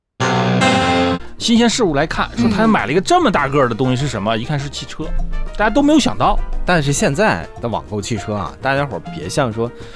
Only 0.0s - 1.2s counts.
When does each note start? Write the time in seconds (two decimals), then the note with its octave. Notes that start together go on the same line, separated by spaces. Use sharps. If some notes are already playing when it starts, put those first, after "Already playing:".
0.20 B1 C3
0.61 G2 A#2 C4
0.81 F2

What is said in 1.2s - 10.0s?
新鲜事物来看，说他嗯买了一个这么大个儿的东西是什么？一看是汽车，大家都没有想到。但是现在的网购汽车啊，大家伙儿别像说，